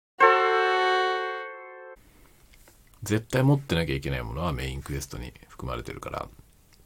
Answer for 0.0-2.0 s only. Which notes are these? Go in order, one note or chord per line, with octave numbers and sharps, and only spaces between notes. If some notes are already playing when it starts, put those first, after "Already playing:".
F#4 A4 C5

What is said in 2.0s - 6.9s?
絶対持ってなきゃいけないものはメインクエストに含まれてるから、か